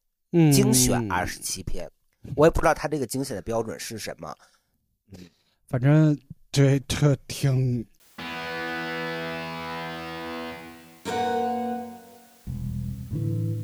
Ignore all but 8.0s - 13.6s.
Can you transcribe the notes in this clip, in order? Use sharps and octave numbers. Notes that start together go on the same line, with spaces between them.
E3 B3
F#2 A#3 A#4 B4 F#5
E1 C2
A2 D3 E3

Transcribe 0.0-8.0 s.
嗯，精选二十七篇，我也不知道他这个精选的标准是什么，嗯，反正这这挺，